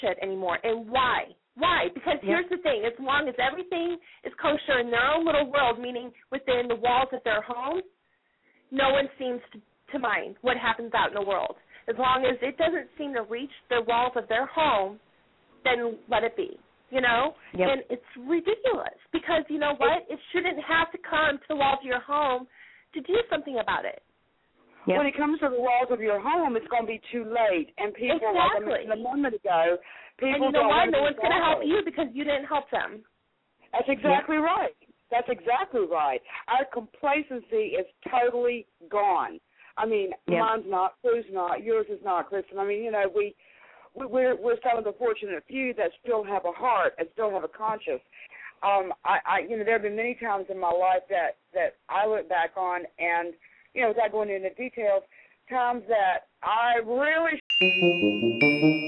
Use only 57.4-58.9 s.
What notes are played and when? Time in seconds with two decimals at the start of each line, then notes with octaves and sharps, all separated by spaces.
57.50 F7
57.61 F#3 D#7
57.82 F3
58.02 G#2
58.22 A#2
58.41 D3 D7
58.62 D#3